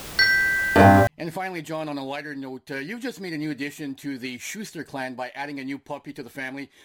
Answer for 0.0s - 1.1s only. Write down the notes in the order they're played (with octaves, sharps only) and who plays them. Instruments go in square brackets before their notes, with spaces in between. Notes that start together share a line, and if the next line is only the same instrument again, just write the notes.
[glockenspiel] G6 B6
[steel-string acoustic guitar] G2 C4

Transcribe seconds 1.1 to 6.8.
And finally, John, on a lighter note, uh, you've just made a new addition to the Shuster clan by adding a new puppy to the family.